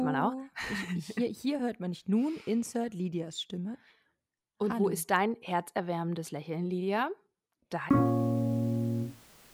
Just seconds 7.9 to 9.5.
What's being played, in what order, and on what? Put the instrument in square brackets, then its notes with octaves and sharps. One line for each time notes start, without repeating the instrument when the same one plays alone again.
[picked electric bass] A#2 C#4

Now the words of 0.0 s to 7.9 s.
man auch. Hier, hier hört man nicht nun, insert Lydias Stimme. Und Hallo. wo ist dein herzerwärmendes Lächeln, Lydia? Da